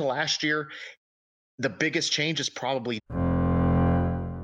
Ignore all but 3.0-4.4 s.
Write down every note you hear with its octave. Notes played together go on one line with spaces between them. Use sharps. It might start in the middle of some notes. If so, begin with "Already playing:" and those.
F1 F2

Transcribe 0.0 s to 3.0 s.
to last year, the biggest change is probably